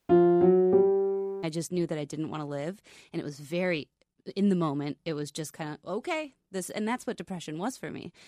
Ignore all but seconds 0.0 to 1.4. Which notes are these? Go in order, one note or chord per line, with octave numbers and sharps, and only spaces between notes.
F3 F4
F#3 F#4
G3 G4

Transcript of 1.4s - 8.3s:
I just knew that I didn't want to live. And it was very, in the moment, it was just kind of, okay, this, and that's what depression was for me.